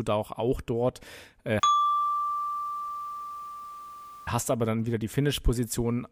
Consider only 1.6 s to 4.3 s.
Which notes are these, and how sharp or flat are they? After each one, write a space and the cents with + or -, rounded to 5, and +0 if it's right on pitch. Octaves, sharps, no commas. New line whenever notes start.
D6 +0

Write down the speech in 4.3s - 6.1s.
hast aber dann wieder die Finish-Position